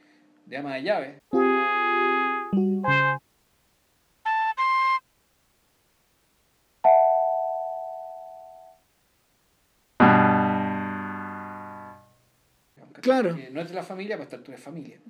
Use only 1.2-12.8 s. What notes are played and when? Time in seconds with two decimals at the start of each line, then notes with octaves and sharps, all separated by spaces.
1.33 C4 F4 G4 G#4
2.53 G3 F#4
2.84 C#3 C5 G#5
4.25 A5
4.58 C6
6.84 E5 F#5 A5
10.00 G2 B2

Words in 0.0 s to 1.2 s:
de ama de llave.